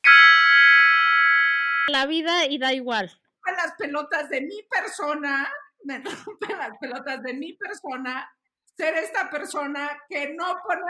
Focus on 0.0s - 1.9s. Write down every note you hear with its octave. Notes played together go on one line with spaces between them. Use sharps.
E6 F6 G#6 B6 C#7 D#7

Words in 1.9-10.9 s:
la vida y da igual. Rompen las pelotas de mi persona, me rompen las pelotas de mi persona, ser esta persona que no pone